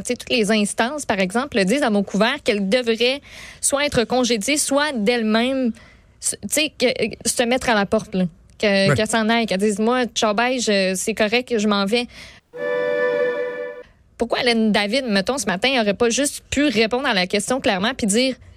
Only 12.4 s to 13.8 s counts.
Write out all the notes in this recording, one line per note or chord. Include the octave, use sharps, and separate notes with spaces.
B4 D5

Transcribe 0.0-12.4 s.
Tu sais, toutes les instances, par exemple, le disent à mots couverts qu'elle devrait soit être congédiée, soit d'elle-même, tu sais, que- se mettre à la porte, là. Que- Ouais. S'en aille, qu'elle dise, moi, je- c'est correct, je m'en vais.